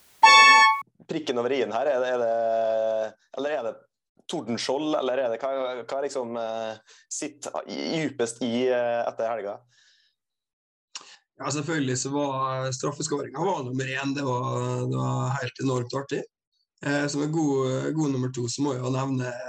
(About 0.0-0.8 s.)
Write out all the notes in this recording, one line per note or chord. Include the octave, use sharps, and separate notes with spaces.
A5 C#6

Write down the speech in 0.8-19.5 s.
prikken over i-en her? Er det, er det, eller er det Tordenskjold, eller er det hva, hva liksom eh, sitter djupest i eh, etter helga? Ja, selvfølgelig så var straffeskåringa var nummer én. Det var, det var helt enormt artig. Eh, som en god, god nummer to så må jeg jo nevne